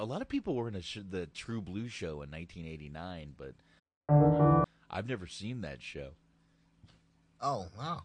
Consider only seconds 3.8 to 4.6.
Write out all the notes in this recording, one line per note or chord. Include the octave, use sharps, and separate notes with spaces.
D3
D#3
D3 E3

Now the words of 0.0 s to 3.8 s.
A lot of people were in sh- the True Blue show in 1989, but